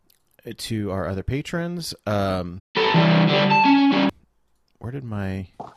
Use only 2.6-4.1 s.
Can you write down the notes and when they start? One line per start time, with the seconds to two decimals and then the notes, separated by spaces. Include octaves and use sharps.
2.77 A4 B4
2.94 E3 G3
3.29 D3 G3
3.51 A5
3.65 C#4
3.92 G3 C#4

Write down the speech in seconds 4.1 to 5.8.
Where did my